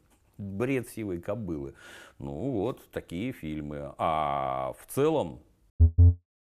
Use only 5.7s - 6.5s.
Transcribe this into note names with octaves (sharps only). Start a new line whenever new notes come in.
E2
F2